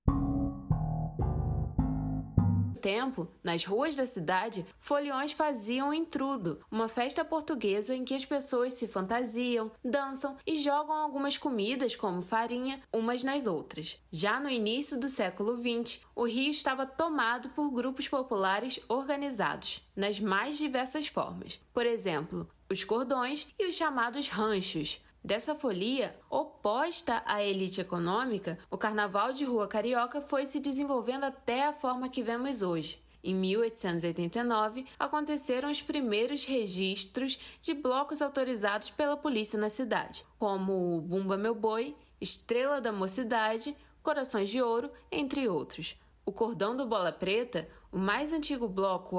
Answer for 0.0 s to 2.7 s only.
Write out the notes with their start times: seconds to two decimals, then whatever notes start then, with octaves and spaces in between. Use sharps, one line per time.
0.07 D#1 C2 D#3 C#4
0.70 D#1 D#3
1.19 G#1 D#2 B2 D3
1.78 G#1 D#3 A3 C4
2.37 G2 F3 A#3 B3